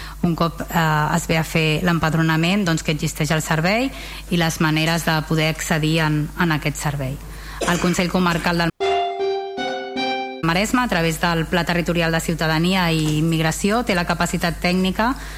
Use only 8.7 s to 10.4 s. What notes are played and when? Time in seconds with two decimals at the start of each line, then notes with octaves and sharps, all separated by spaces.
8.80 G4 F5
9.20 G4 G5
9.58 C4 F#5
9.96 C4 G5